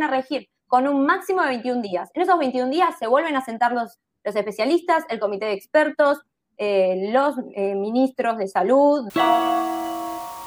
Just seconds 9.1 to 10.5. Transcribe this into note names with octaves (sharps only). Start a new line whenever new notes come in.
A#3 E4 C#5 E5 F#5